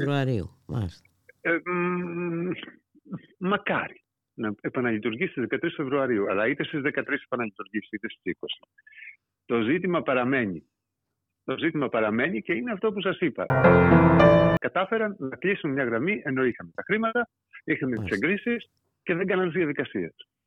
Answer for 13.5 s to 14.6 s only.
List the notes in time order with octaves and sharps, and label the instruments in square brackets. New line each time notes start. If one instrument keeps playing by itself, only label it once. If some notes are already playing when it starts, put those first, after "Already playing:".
Already playing: [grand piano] G1 C3 A#4
F2 C5
E3
A#1 D5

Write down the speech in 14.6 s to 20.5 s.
Κατάφεραν να κλείσουν μια γραμμή ενώ είχαμε τα χρήματα, είχαμε τις Μάλιστα. εγκρίσεις και δεν κάναν τις διαδικασίες.